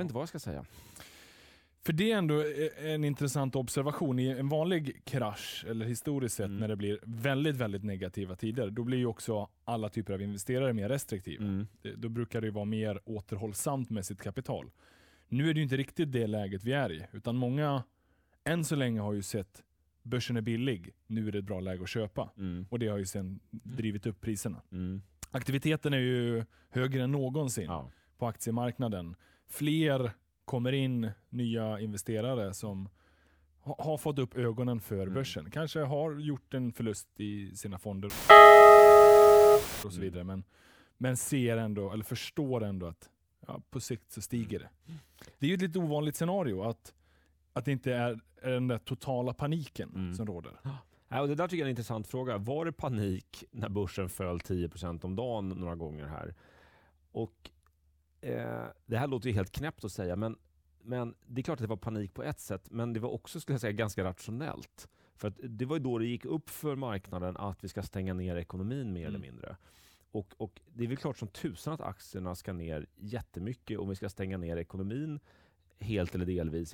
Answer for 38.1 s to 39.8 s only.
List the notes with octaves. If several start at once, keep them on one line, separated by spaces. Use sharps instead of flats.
G#4 D#5 E5